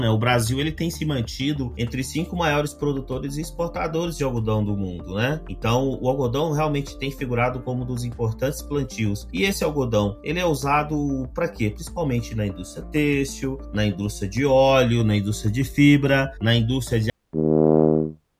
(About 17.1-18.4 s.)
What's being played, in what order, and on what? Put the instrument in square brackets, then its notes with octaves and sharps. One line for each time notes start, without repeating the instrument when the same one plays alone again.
[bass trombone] D#2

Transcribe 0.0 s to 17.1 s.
né? O Brasil ele tem se mantido entre os cinco maiores produtores e exportadores de algodão do mundo, né? Então, o algodão realmente tem figurado como um dos importantes plantios. E esse algodão, ele é usado para quê? Principalmente na indústria têxtil, na indústria de óleo, na indústria de fibra, na indústria de